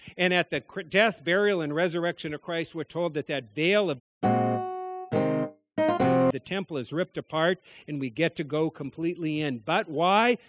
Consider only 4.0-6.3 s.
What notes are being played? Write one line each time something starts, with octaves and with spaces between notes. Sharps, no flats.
A#2 G#3 C4 F#4
C3 D#3 G#3 C4
D#4
F4
C3 F3 C4 F#4